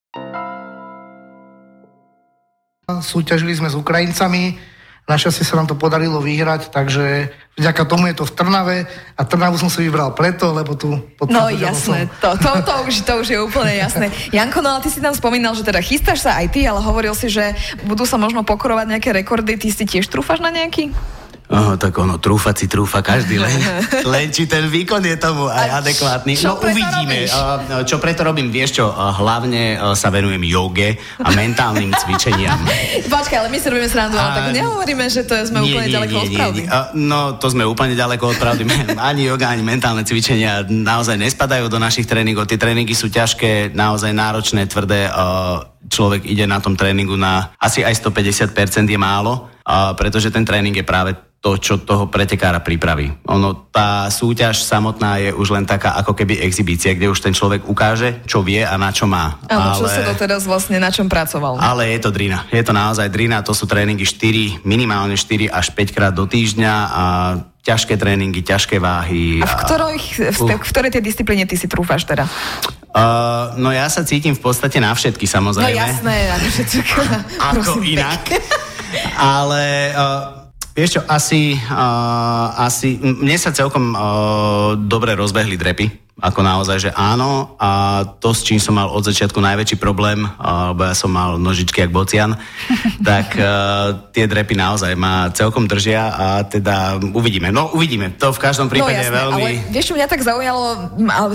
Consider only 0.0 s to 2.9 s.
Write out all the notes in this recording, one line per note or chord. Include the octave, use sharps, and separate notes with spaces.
C2 A#5
F5 B5 E6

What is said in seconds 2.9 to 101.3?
súťažili sme s Ukrajincami, Našťastie sa nám to podarilo vyhrať, takže vďaka tomu je to v Trnave a Trnavu som si vybral preto, lebo tu pod No jasné, to, to, to, už, to už je úplne jasné. Janko, no ale ty si tam spomínal, že teda chystáš sa aj ty, ale hovoril si, že budú sa možno pokorovať nejaké rekordy, ty si tiež trúfaš na nejaký? Oh, tak ono, trúfa si trúfa každý, len, len či ten výkon je tomu aj adekvátny. Čo no uvidíme. Uh, čo preto robím, vieš čo, hlavne uh, sa venujem joge a mentálnym cvičeniam. Počkaj, ale my si robíme srandu, ale tak nehovoríme, že to sme nie, úplne nie, ďaleko nie, od pravdy. Nie, uh, no, to sme úplne ďaleko od pravdy. ani yoga, ani mentálne cvičenia naozaj nespadajú do našich tréningov. Tie tréningy sú ťažké, naozaj náročné, tvrdé. Človek ide na tom tréningu na asi aj 150% je málo, pretože ten tréning je práve to, čo toho pretekára pripraví. Ono, tá súťaž samotná je už len taká ako keby exibícia, kde už ten človek ukáže, čo vie a na čo má. Áno, ale... čo sa doteraz vlastne na čom pracoval. Ale je to drina. Je to naozaj drina, to sú tréningy 4, minimálne 4 až 5 krát do týždňa a ťažké tréningy, ťažké váhy. A v, ktorej, v, v ktorej tej disciplíne ty si trúfaš teda? Uh, no ja sa cítim v podstate na všetky, samozrejme. No jasné, na všetky. Ako inak. Ale uh, Vieš čo, asi, uh, asi mne sa celkom uh, dobre rozbehli drepy ako naozaj, že áno a to, s čím som mal od začiatku najväčší problém, lebo ja som mal nožičky jak bocian, tak uh, tie drepy naozaj ma celkom držia a teda uvidíme. No uvidíme, to v každom prípade no, jasné, je veľmi... Ale vieš, čo mňa tak zaujalo, ale